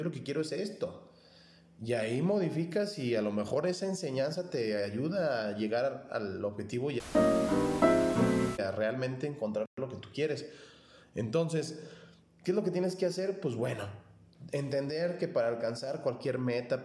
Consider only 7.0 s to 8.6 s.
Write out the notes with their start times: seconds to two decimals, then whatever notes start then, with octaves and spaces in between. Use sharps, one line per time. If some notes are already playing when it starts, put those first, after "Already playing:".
7.15 A2 F#3 A#3 C#4 D#5
7.48 G2 D#3 G3 B3
7.82 G#2 F3 G#3 C4 E5
8.16 B2 F#3 A3 C4